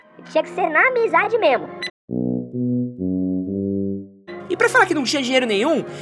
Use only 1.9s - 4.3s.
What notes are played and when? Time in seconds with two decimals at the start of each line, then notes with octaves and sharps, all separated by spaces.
2.10 B1
2.53 B2
2.99 F#2
3.47 G2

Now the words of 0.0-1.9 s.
Tinha que ser na amizade mesmo.